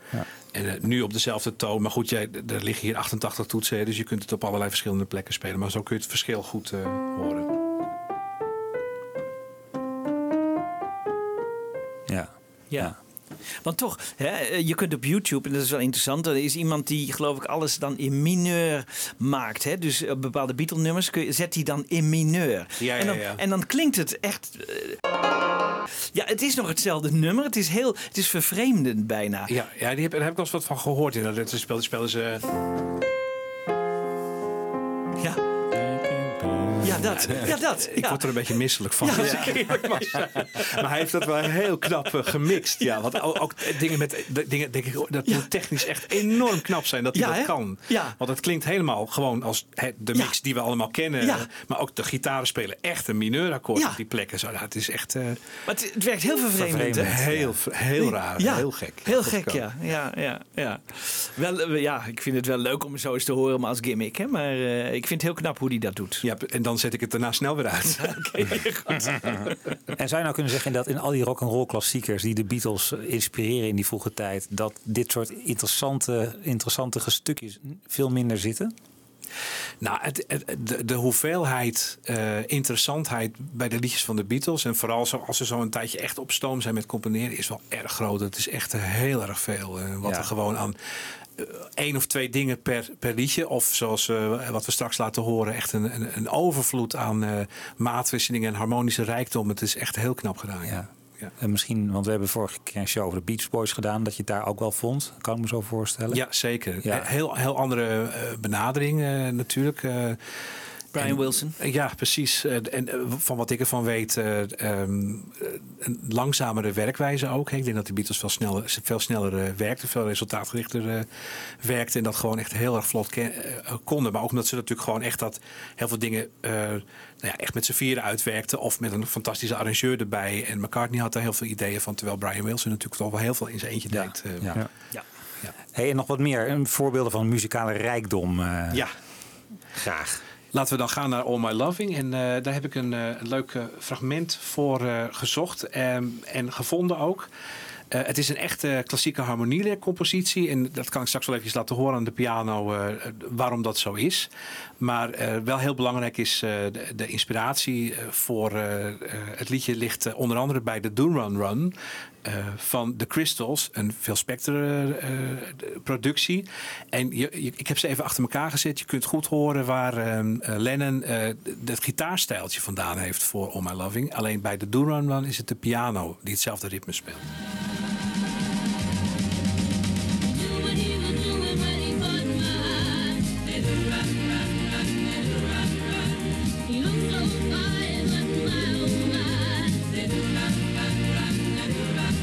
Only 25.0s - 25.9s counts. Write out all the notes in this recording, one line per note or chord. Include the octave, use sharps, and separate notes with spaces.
F3 C#5
A#4
C#4 G#4
A#4
F3
G#3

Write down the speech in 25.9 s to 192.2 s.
ja, het is nog hetzelfde nummer. Het is heel, het is vervreemdend bijna. Ja, ja die heb, daar heb ik wel eens wat van gehoord. inderdaad. Dat spelen ze... Ja, ja dat. Ja, dat. Ik ja. word er een beetje misselijk van. Maar hij heeft dat wel heel knap eh, gemixt. Ja, want ook, ook dingen met de- dingen denk ik dat Ja. moet technisch echt enorm knap zijn dat hij Ja, dat hè? kan. Ja. Want het klinkt helemaal gewoon als de mix Ja. die we allemaal kennen. Ja. Maar ook de gitaren spelen echt een mineurakkoord Ja. op die plekken. Zo, het is echt eh, Maar het, het werkt heel vervreemdend. hè? heel, heel raar, Ja, heel gek. Heel gek, ja. Ja, ja, ja. Wel, eh, ja. Ik vind het wel leuk om zo eens te horen, maar als gimmick. Hè? Maar eh, ik vind het heel knap hoe hij dat doet. Ja, en dan zet ik het daarna snel weer uit. En zou je nou kunnen zeggen dat in al die rock and roll klassiekers die de Beatles inspireren in die vroege tijd, dat dit soort interessante, interessante stukjes veel minder zitten? Nou, het, het- de, de hoeveelheid eh, interessantheid bij de liedjes van de Beatles... en vooral zo, als ze zo een tijdje echt op stoom zijn met componeren... is wel erg groot. Het is echt heel erg veel. eh, wat Ja. er gewoon aan één of twee dingen per, per liedje... of zoals eh, wat we straks laten horen... echt een, een, een overvloed aan eh, maatwisselingen en harmonische rijkdom. Het is echt heel knap gedaan. Ja. Ja. Ja. En misschien, want we hebben vorige keer een show over de Beach Boys gedaan, dat je het daar ook wel vond. Kan ik me zo voorstellen. Ja, zeker. Ja. Heel, heel andere eh, benadering eh, natuurlijk. Brian En- Wilson. Ja, precies. Eh, En eh, van wat ik ervan weet, eh, ehm, eh, een langzamere werkwijze ook. Ik denk dat de Beatles veel sneller, veel sneller werkten, veel resultaatgerichter eh werkten. En dat gewoon echt heel erg vlot konden. Maar ook omdat ze natuurlijk gewoon echt dat heel veel dingen eh, nou ja, echt met z'n vieren uitwerkten. Of met een fantastische arrangeur erbij. En McCartney had daar heel veel ideeën van. Terwijl Brian Wilson natuurlijk toch wel heel veel in zijn eentje deed. eh. Ja. Ja. Ja. Hey, en nog wat meer een voorbeelden van muzikale rijkdom. eh, ja. Graag. Laten we dan gaan naar All My Loving. En eh, daar heb ik een, eh, leuk eh, fragment voor gezocht en, en gevonden ook. Het is een echte klassieke harmoniecompositie. En dat kan ik straks wel even laten horen aan de piano waarom dat zo is. Maar wel heel belangrijk is de, de inspiratie voor het liedje ligt onder andere bij de Do Run Run eh, van The Crystals. Een Phil Spector eh, productie. En ik heb ze even achter elkaar gezet. Je kunt goed horen waar ehm, eh, Lennon het gitaarstijltje vandaan heeft voor All My Loving. Alleen bij de Do Run is het de piano die hetzelfde ritme speelt.